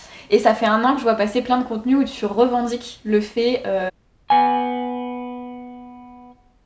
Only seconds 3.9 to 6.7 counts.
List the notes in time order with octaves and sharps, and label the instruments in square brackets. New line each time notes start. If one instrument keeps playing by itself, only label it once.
[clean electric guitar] B3 G#5